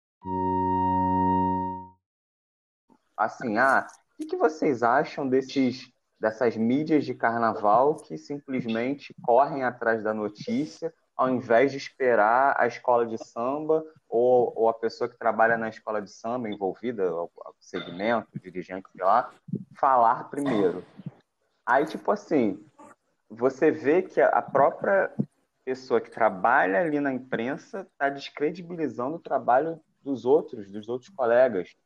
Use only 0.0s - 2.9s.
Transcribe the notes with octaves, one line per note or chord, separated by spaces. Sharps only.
F#2 F#3 A#5